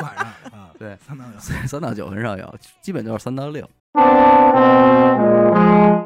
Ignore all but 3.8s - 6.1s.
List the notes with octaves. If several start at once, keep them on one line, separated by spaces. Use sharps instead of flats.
B3 C4 D4
B2 C4
A#2 G#3
F3 G#3